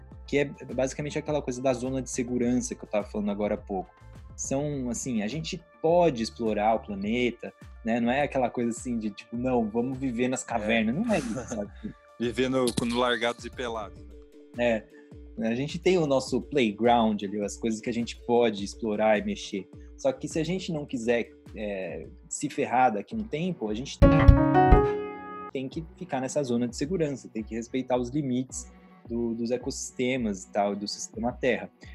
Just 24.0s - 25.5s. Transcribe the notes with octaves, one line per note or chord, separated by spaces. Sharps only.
E3 C#4
D#3
C3
C#3
D#4
F#4
C#3 G#4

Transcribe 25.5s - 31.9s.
tem que ficar nessa zona de segurança, tem que respeitar os limites do, dos ecossistemas e tal, do sistema Terra.